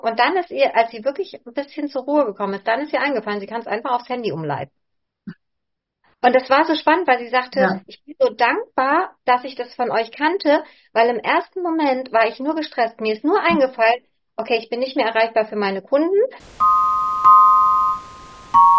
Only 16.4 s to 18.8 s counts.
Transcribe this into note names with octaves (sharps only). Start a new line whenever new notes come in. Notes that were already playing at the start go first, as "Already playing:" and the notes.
C6 D#6
C6 D#6
A#5 C#6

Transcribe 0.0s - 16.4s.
Und dann ist ihr, als sie wirklich ein bisschen zur Ruhe gekommen ist, dann ist ihr eingefallen, sie kann es einfach aufs Handy umleiten. Und das war so spannend, weil sie sagte, ja. ich bin so dankbar, dass ich das von euch kannte, weil im ersten Moment war ich nur gestresst. Mir ist nur eingefallen, okay, ich bin nicht mehr erreichbar für meine Kunden.